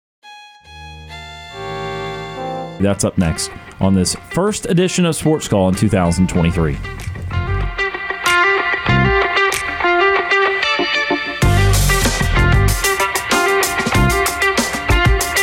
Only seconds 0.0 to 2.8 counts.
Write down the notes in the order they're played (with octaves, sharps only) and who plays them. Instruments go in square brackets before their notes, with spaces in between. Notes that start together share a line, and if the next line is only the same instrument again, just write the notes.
[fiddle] G#5
[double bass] D#2 [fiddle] G#5
[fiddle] F5 A5
[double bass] A1 D#3 [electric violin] G4 C#5
[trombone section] A#2 C4 [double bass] E3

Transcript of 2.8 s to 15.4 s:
That's up next on this first edition of Sports Call in 2023.